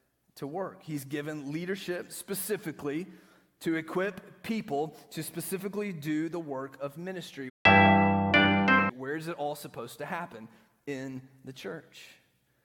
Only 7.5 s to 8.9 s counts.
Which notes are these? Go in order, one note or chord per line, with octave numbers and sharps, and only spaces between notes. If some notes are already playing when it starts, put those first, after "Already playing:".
G2 E3 G3 E4 E5
G2 E3 G3 D4 D5
C4 C5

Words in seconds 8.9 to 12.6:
Where is it all supposed to happen? In the church.